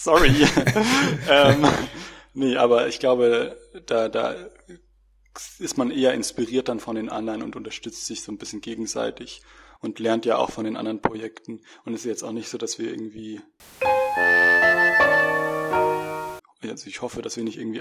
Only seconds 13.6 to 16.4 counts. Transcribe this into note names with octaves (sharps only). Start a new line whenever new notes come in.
C5 G#5 D#7
F2 A5
F3 E5
D#3 C#4 D5 C#6
F#4 A#4 D#5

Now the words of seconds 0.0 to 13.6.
sorry. ähm, nee, aber ich glaube, da, da ist man eher inspiriert dann von den anderen und unterstützt sich so ein bisschen gegenseitig und lernt ja auch von den anderen Projekten. Und es ist jetzt auch nicht so, dass wir irgendwie,